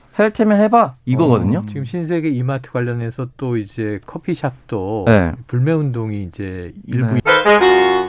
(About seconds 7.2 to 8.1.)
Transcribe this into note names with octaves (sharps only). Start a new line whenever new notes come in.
D#3 A4 B4 C5 F5
G#3
F#2 F4 F#4